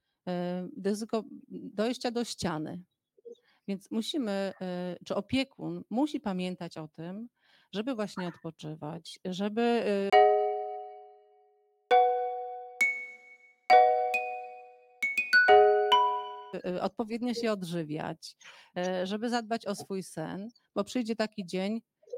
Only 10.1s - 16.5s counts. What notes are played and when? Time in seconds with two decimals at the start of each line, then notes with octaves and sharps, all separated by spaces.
10.12 G#4 D#5 F#5
11.91 B4 F#5
12.81 C#7
13.70 B4 D#5 F#5
14.14 D#7
15.03 C#7
15.18 D#7
15.33 F#6
15.48 G#4 D#5 F#5
15.92 B5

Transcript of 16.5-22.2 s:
odpowiednio się odżywiać, żeby zadbać o swój sen, bo przyjdzie taki dzień